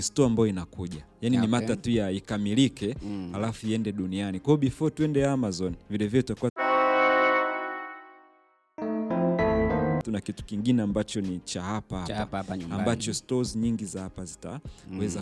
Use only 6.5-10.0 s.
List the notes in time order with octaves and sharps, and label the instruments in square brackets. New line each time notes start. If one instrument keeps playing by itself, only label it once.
[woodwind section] C4 D#4 E4 F#4
[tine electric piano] A3 D#4
F3 C4 E4
G#1 E2 A3 E4 A4 B6
D#3 E3 A#3 B3 D#4 C5